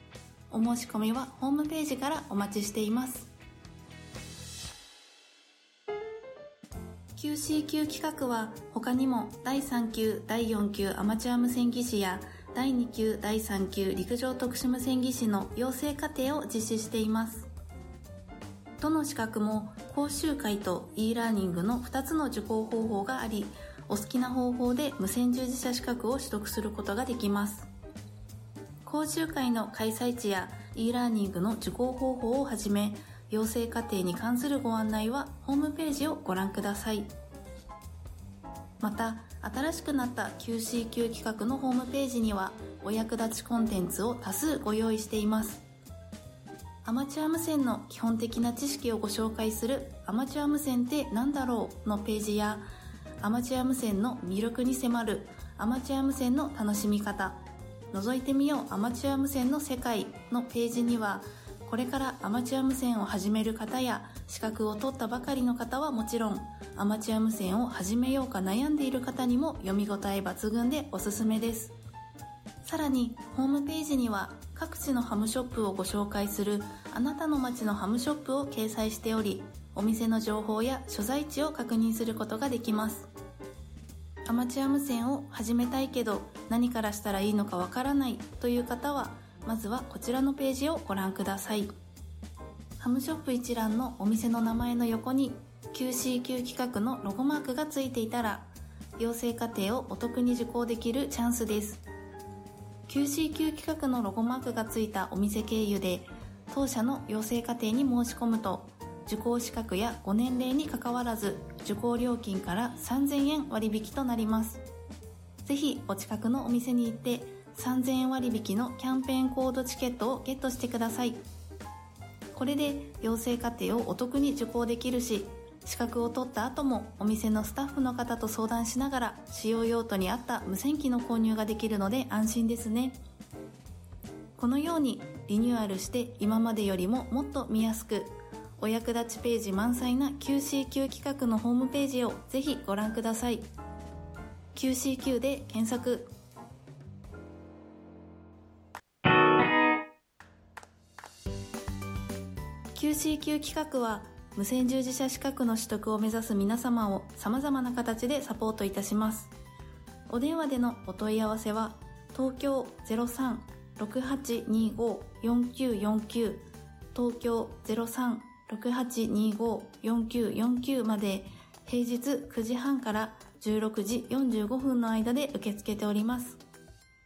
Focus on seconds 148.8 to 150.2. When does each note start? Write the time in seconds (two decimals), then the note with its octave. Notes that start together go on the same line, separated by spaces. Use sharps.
149.05 D#3 F#3 B3 F#4 A4
149.39 B3 D#4 G#4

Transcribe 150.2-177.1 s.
QCQ 企画は無線従事者資格の取得を目指す皆様を様々な形でサポートいたします。お電話でのお問い合わせは東京03-6825-4949東京 03-6825-4949まで 平日 9時半から16時45分の間で受け付けております。